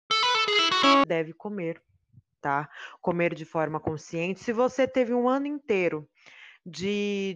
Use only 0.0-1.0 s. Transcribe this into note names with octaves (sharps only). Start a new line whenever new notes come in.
A4
B4
A4
G#4
E4
F#4
C#4 E4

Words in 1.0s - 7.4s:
deve comer, tá? Comer de forma consciente. Se você teve um ano inteiro de,